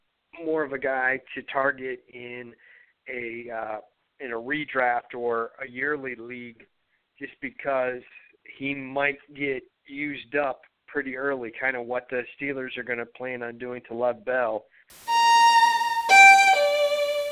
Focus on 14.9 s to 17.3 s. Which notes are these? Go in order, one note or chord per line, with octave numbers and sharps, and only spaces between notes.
A#5
G5
D5